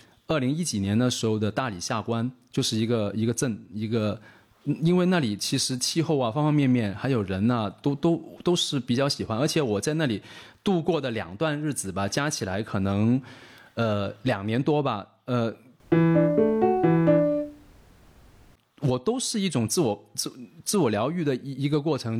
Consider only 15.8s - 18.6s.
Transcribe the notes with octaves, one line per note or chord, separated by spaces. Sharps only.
E3
D4
A3
F#4
E3
D4